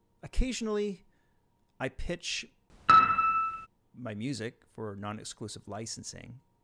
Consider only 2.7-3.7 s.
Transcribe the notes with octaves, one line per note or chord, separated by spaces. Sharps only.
E6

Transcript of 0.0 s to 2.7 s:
Occasionally, I pitch